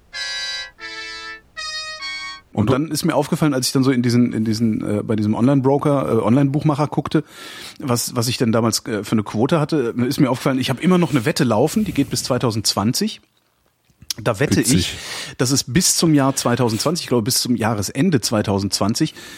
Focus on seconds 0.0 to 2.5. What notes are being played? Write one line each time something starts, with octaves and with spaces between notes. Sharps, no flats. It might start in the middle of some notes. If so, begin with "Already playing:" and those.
C5 C#5 F5 G5 G#5 B5
E4 A4
D#5
D#4 G5 A#5 C#6